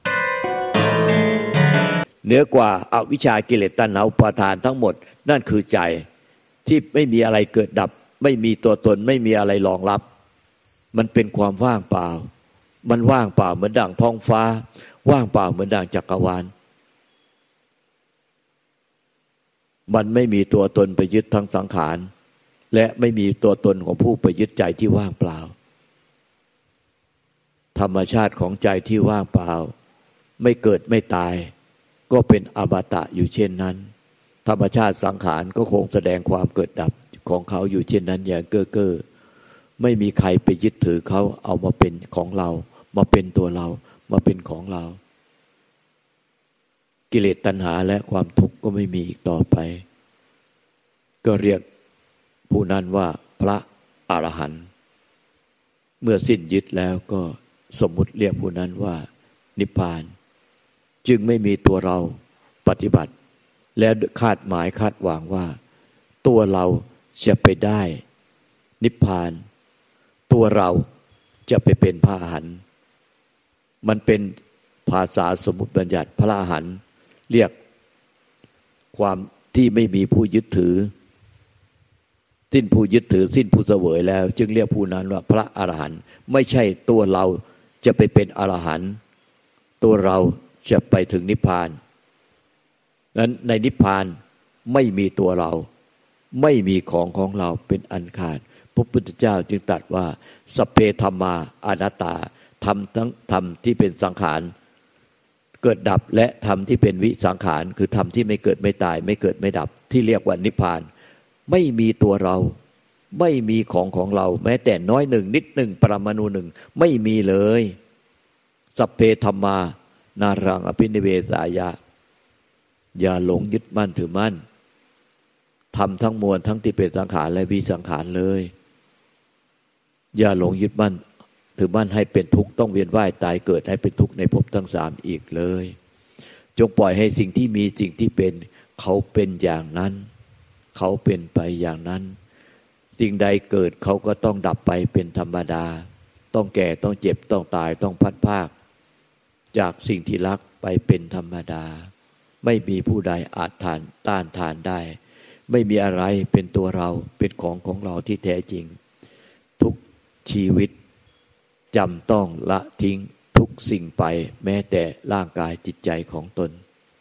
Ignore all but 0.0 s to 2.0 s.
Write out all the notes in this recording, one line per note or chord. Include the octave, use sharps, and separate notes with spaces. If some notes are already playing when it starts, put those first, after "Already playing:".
B4 C5 D5
F#4
A2 E3 G#3 D#4 F4
G#3 A3 G#4 C#5
D3 F3 F#3 B5
E3 D4 G#4 D#5